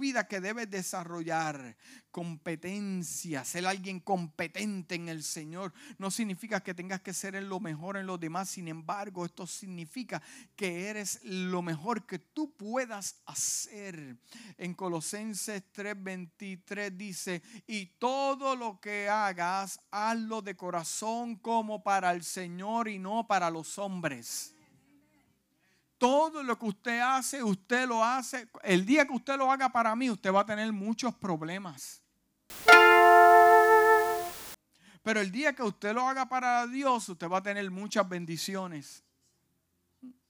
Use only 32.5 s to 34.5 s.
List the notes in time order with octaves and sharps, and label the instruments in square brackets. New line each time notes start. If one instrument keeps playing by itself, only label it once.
[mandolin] F4 F5 [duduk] A4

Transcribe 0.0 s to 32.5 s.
vida que debes desarrollar. Competencia, ser alguien competente en el Señor. No significa que tengas que ser lo mejor en los demás. Sin embargo, esto significa que eres lo mejor que tú puedas hacer. En Colosenses 3:23 dice, y todo lo que hagas, hazlo de corazón como para el Señor y no para los hombres todo lo que usted hace, usted lo hace. El día que usted lo haga para mí, usted va a tener muchos problemas.